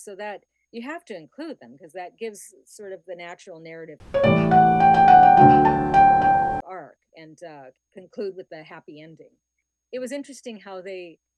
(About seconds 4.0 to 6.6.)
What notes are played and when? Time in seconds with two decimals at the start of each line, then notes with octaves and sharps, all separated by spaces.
4.14 C#5
4.23 A2 E3 G3 D5
4.51 F#5
4.80 G5
4.94 G5
5.08 F#5
5.23 G5
5.37 D2 D3 F#3 G5
5.65 A5
5.94 G5
6.22 G5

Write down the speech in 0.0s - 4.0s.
So that you have to include them because that gives sort of the natural narrative